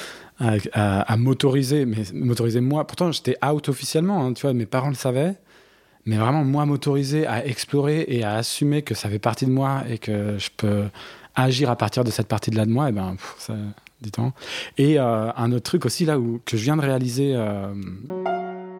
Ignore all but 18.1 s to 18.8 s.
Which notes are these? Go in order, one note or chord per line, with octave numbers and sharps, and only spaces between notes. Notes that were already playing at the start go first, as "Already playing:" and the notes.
Already playing: F#3
F5